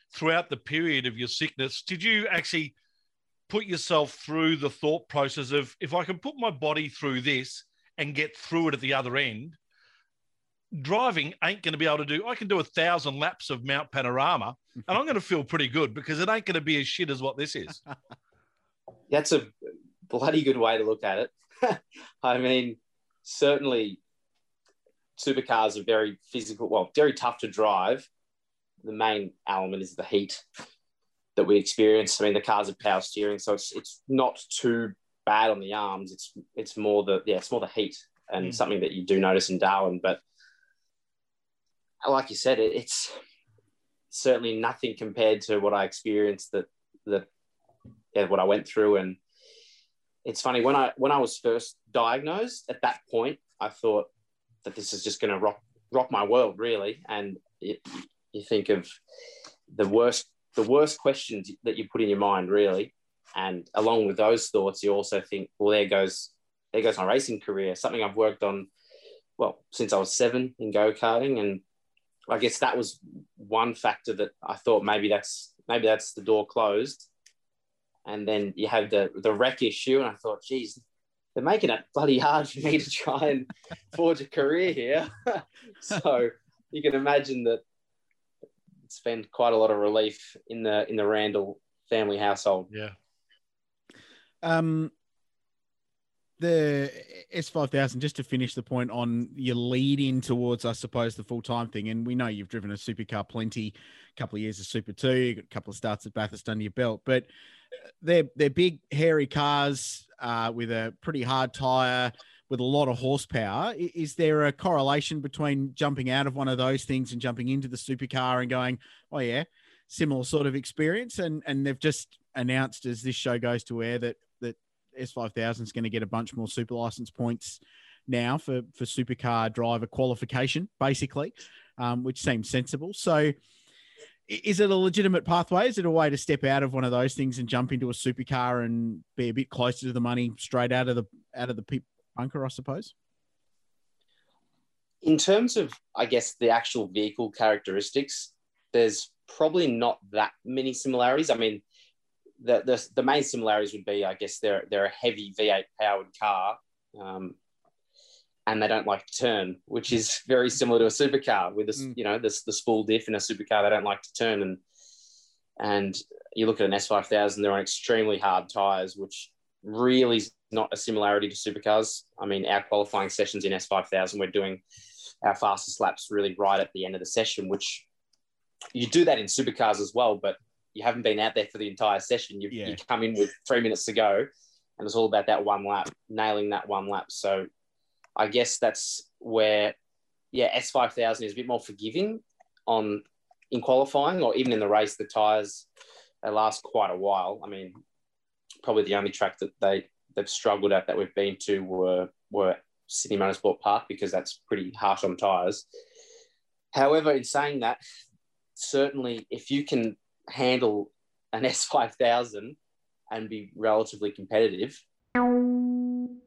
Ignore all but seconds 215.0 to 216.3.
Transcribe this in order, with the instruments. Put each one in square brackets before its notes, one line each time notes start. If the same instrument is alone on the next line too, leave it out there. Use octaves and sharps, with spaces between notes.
[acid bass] B3